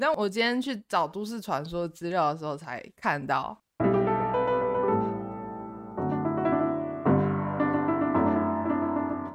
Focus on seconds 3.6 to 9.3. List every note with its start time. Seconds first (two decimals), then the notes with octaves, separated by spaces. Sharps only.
3.80 B1 B2 G3 E4
3.94 G4
4.07 A4
4.20 A4
4.34 B4
4.47 B4
4.61 B4
4.75 B4
4.83 G4
4.88 A1 A2 G3 A4
5.97 F#2 D3 A3 F#4
6.11 D4
6.25 E4
6.37 F#4
6.45 E4
6.52 D4
6.60 E4
7.05 G1 G2 D3 G3
7.60 D4
7.74 D4
7.88 E4
8.01 D4
8.15 F#2 F#3 A3 E4
8.26 D4
8.35 E4
8.65 E4
8.70 D4
8.82 E4
8.96 D4
9.10 D4